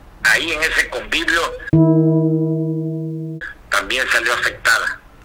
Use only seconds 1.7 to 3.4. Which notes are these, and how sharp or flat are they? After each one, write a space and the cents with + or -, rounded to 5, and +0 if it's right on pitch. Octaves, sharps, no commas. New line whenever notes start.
D#3 +20 E4 -20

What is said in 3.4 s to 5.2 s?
también salió afectada.